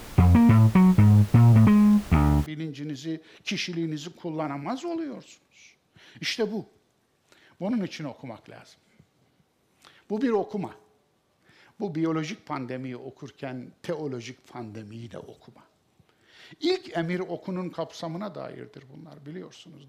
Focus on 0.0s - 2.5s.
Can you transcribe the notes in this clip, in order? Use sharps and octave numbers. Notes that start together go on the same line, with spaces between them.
F2
A#3
A2
F#3
G#2
A#2
A2
G#3
D2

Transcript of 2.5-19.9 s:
bilincinizi, kişiliğinizi kullanamaz oluyorsunuz. İşte bu. Bunun için okumak lazım. Bu bir okuma. Bu biyolojik pandemiyi okurken teolojik pandemiyi de okuma. İlk emir okunun kapsamına dairdir bunlar biliyorsunuz